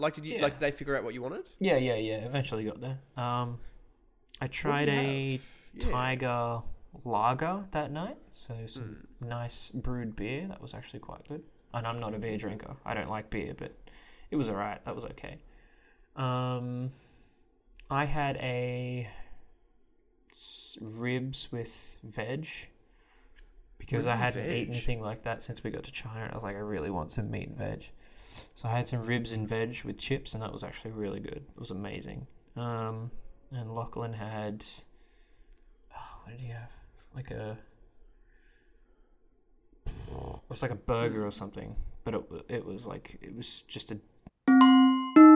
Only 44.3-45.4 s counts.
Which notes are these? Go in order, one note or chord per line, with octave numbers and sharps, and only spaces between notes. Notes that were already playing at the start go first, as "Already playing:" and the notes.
C4
C6
D#4